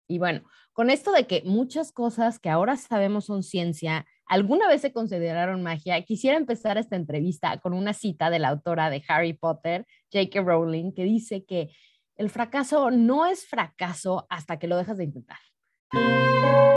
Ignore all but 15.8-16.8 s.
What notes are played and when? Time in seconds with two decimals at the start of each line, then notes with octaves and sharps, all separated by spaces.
15.93 C3 A#3 C5
16.43 C#4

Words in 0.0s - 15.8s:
Y bueno, con esto de que muchas cosas que ahora sabemos son ciencia, alguna vez se consideraron magia, quisiera empezar esta entrevista con una cita de la autora de Harry Potter, J.K. Rowling, que dice que el fracaso no es fracaso hasta que lo dejas de intentar,